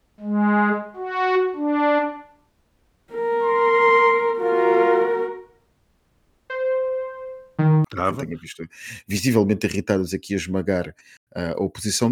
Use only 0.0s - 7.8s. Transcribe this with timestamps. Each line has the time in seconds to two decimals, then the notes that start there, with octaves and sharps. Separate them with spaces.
0.20 G#3
0.96 F#4
1.56 D4
3.13 A#4
3.43 C6
4.39 F4 F#4 A#4
6.50 C5
7.59 D#3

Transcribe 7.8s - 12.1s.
Estava. Visto visivelmente irritados aqui a esmagar a oposição.